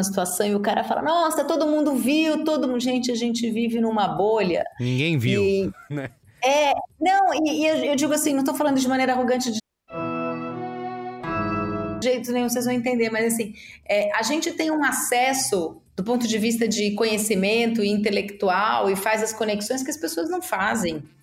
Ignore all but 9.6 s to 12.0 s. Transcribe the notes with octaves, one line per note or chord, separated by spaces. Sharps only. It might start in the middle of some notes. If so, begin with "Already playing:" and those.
B2 E3 E5
B2 F#4
F#1 G#2 E3 E5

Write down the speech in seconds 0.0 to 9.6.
situação e o cara fala, nossa, todo mundo viu, todo mundo, gente, a gente vive numa bolha. Ninguém viu, e... né? É, não, e, e eu, eu, digo assim, não estou falando de maneira arrogante de